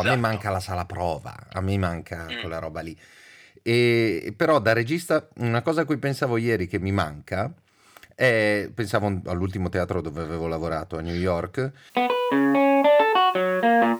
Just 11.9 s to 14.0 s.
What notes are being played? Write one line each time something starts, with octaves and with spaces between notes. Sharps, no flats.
B3
B4
C#3
C#4
D4
A4
F#4
F#3
A#3
A#2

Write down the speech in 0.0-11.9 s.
a me esatto. manca la sala prova, a me manca mm. quella roba lì. E, però da regista, una cosa a cui pensavo ieri che mi manca e pensavo all'ultimo teatro dove avevo lavorato a New York